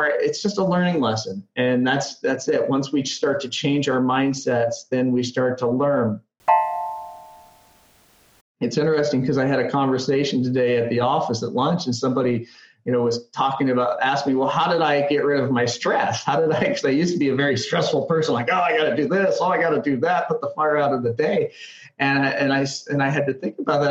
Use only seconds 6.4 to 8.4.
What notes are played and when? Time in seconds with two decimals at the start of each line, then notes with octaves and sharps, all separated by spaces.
6.48 D#5 F5 F#5 A5 A#5 C6